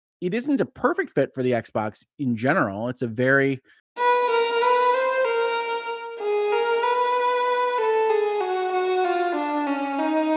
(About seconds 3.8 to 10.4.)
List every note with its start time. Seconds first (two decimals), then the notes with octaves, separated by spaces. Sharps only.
3.98 B4
4.31 A#4
4.62 B4
4.94 C5
5.25 A#4
6.19 G#4
6.52 A#4
6.83 B4
7.78 A4
8.09 G#4
8.41 F#4
8.73 F#4
9.04 F4
9.36 D4
9.67 C#4
9.99 D#4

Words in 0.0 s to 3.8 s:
it isn't a perfect fit for the Xbox in general. It's a very